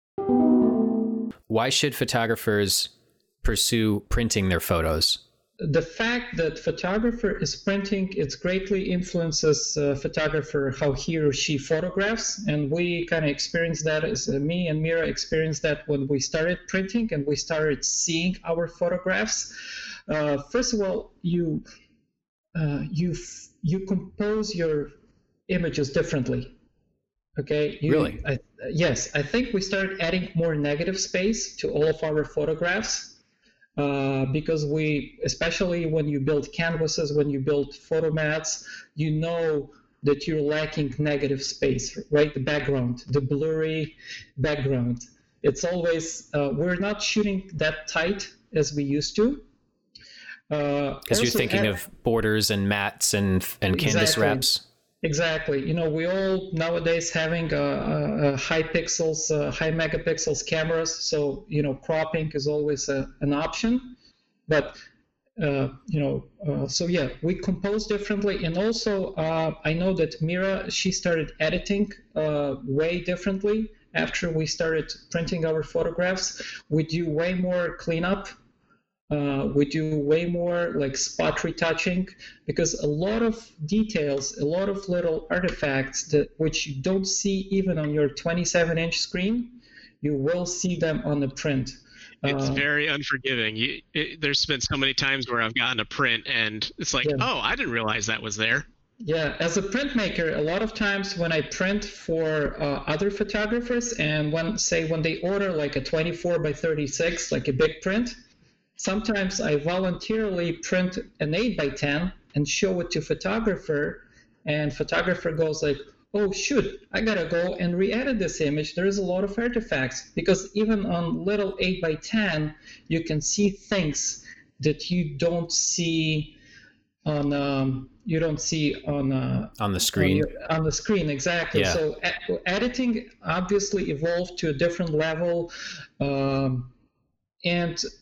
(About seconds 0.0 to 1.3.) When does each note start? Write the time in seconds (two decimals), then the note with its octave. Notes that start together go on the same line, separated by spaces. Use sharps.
0.18 G4
0.29 B3
0.40 D#4
0.51 F#4
0.62 A3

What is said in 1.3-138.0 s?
why should photographers pursue printing their photos? The fact that photographer is printing it greatly influences uh, photographer how he or she photographs. And we kind of experienced that as uh, me and mira experienced that when we started printing and we started seeing our photographs. Uh, first of all you uh, you you compose your images differently. Okay? You, really? I, yes. I think we started adding more negative space to all of our photographs uh, because we, especially when you build canvases, when you build photo mats, you know that you're lacking negative space, right? The background, the blurry background. It's always, uh, we're not shooting that tight as we used to. Because uh, you're thinking of borders and mats and and canvas wraps. Exactly. You know, we all nowadays having uh, uh, high pixels, uh, high megapixels cameras. So you know, cropping is always a, an option. But uh, you know, uh, so yeah, we compose differently, and also uh, I know that Mira she started editing way differently after we started printing our photographs. We do way more cleanup uh, we do way more like spot retouching because a lot of details, a lot of little artifacts that which you don't see even on your 27 inch screen, you will see them on the print. It's uh, very unforgiving. You, it, there's been so many times where I've gotten a print and it's like, yeah. oh, I didn't realize that was there. Yeah, as a printmaker, a lot of times when I print for uh, other photographers, and when say when they order like a 24 by 36, like a big print, sometimes I voluntarily print an 8 by 10 and show it to photographer, and photographer goes like, "Oh shoot, I gotta go and re-edit this image. There's a lot of artifacts because even on little 8 by 10, you can see things that you don't see on." Um, you don't see on uh, on the screen. On, your, on the screen, exactly. Yeah. So a- editing obviously evolved to a different level, um, and